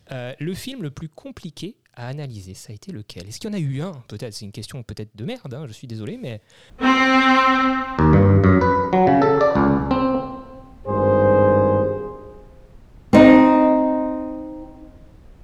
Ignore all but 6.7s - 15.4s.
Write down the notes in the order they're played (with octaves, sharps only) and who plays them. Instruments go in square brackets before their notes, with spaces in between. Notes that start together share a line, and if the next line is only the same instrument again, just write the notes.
[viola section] C4
[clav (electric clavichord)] D#2
G2
F#2
B4
F#3
C#3
A4
D5
C#2
C4
[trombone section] G#1 G2 G#4 C5
[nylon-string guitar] C4 D#4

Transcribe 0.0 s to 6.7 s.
Euh, le film le plus compliqué à analyser, ça a été lequel? Est-ce qu'il y en a eu un? Peut-être, c'est une question peut-être de merde, hein, je suis désolé, mais